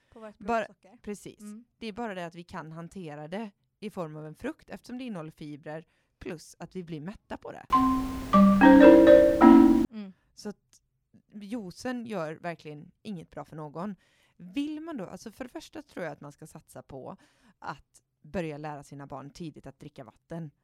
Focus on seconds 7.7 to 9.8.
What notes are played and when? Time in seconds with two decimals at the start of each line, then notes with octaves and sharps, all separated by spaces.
7.73 C4 C6
8.33 G3 D6
8.61 C#4 D#4 C5
8.80 E4 A#4 C5 D5
9.07 C5 D5
9.41 A#3 B3 C#4 D#4 E4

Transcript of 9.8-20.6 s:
Mm. Så att juicen gör verkligen inget bra för någon. Vill man då, alltså för det första tror jag att man ska satsa på att börja lära sina barn tidigt att dricka vatten.